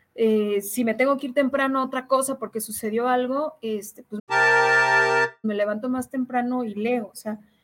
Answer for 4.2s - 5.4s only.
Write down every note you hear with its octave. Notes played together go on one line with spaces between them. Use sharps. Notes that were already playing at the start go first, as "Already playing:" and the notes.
C3 G4 A#4 A5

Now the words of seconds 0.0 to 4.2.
eh, si me tengo que ir temprano a otra cosa porque sucedió algo, este, pues